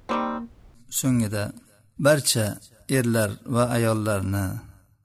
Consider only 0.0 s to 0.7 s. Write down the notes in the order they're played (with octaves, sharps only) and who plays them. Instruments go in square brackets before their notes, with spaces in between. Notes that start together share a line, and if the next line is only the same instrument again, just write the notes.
[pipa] D#3 G3 C4 [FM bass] A#3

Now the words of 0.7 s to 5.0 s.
so'ngida barcha erlar va ayollarni